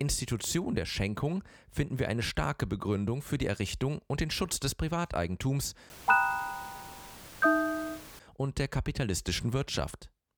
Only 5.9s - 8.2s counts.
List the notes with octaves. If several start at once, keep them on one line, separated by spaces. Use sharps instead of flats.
G5 A#5 B5 D#6 F#6 E7
D#4 E5 D#6 G6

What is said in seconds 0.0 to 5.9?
Institution der Schenkung finden wir eine starke Begründung für die Errichtung und den Schutz des Privateigentums